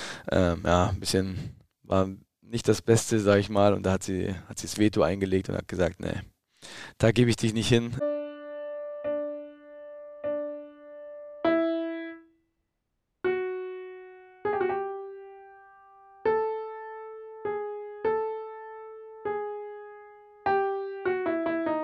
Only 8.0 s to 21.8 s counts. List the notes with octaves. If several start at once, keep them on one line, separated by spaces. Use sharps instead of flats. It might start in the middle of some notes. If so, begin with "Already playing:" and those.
Already playing: D4
D4
D4
E4
F#4
G#4
G4
F#4
G4
A4
G#4
A4
G#4
G4
F#4
E4
E4
D#4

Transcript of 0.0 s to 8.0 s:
ähm, ja, ein bisschen war nicht das Beste, sag ich mal. Und da hat sie, hat sie das Veto eingelegt und hat gesagt, nee, da gebe ich dich nicht hin.